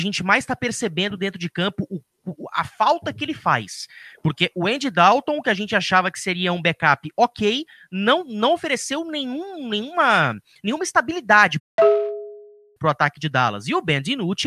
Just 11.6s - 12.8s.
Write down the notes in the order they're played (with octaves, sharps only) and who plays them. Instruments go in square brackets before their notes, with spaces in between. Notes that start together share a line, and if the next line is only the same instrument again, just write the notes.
[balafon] G#4 E5